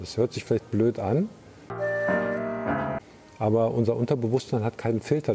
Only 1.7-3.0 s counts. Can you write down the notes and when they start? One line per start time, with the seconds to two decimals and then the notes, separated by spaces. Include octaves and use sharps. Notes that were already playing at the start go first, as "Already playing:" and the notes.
Already playing: A#1 A#2 A#3 G4
1.79 D5
2.08 B1 A#2 G3 A#3
2.37 E5
2.66 E1 D2 C#3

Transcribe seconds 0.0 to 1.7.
Das hört sich vielleicht blöd an,